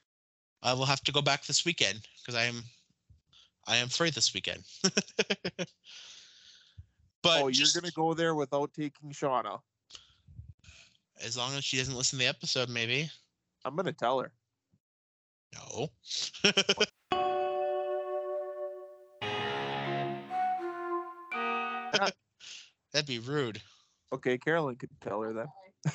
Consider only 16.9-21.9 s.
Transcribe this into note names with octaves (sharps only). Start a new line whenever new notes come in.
F#4 D5
G#2 B2 G#4
C#2
F4 F5
F#5
F4
A#3 G4 F#5 D#6 F#6 D7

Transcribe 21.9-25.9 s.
That'd be rude. Okay, Carolyn could tell her then.